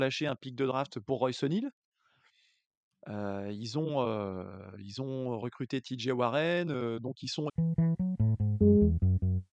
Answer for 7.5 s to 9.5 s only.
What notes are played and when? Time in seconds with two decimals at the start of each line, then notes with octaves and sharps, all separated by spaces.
7.58 E3
7.78 E3
7.99 F#3
8.20 A2
8.40 G#2
8.61 F#2 G#3
8.81 E2
9.02 F#2
9.22 F#2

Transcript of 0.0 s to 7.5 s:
lâché un pic de draft pour Royce O'Neal. Euh, ils, ont, euh, ils ont recruté TJ Warren, euh, donc ils sont,